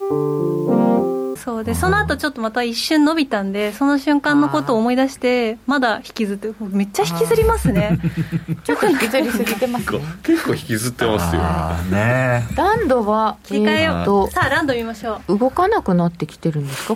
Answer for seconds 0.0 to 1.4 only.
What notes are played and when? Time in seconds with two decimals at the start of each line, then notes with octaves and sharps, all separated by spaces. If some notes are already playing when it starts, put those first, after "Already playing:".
Already playing: G4
0.10 D3
0.39 F3
0.67 G3 A#3 C4
0.97 G4